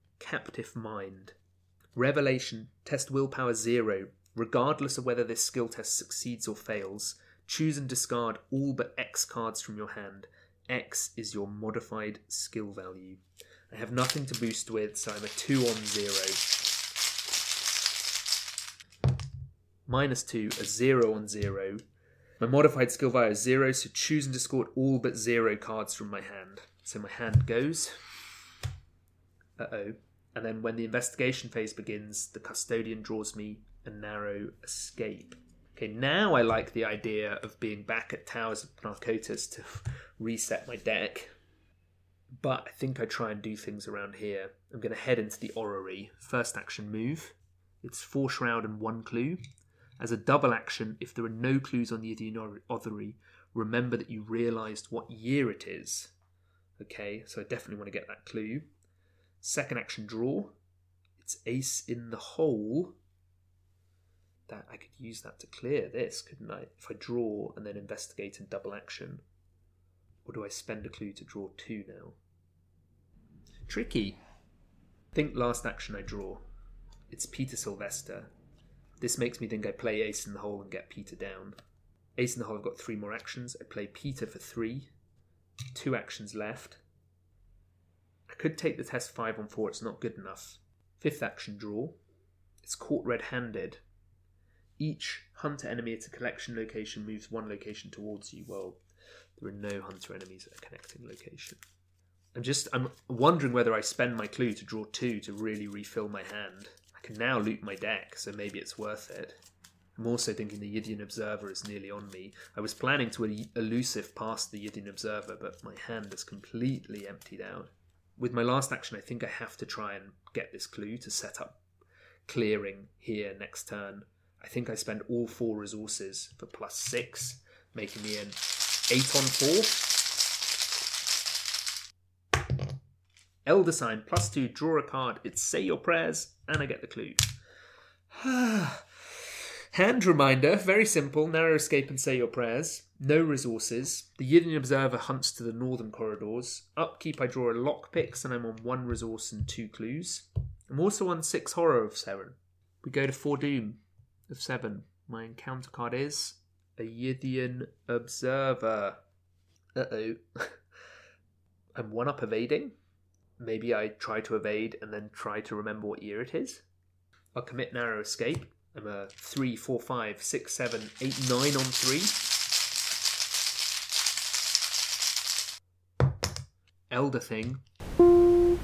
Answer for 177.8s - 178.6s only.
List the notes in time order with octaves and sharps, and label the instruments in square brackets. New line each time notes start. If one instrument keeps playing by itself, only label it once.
[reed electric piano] F4